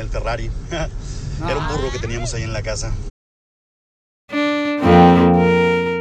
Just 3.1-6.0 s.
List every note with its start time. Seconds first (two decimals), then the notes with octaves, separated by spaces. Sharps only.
4.31 D4
4.80 F2 A#3 C4
5.37 A#4